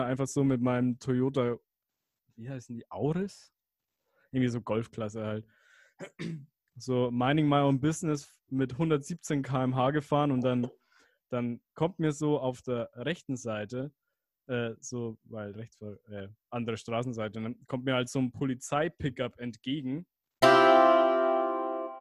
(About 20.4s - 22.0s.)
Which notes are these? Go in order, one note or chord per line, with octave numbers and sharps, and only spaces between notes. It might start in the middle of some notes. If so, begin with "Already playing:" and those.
C4 E4 F4 G4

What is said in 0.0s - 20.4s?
da einfach so mit meinem Toyota, wie heißen die, Auris? Irgendwie so Golfklasse halt. So minding my own business mit 117 km/h gefahren und dann, dann kommt mir so auf der rechten Seite, äh, so, weil rechts vor, äh, andere Straßenseite, dann kommt mir halt so ein Polizei-Pickup entgegen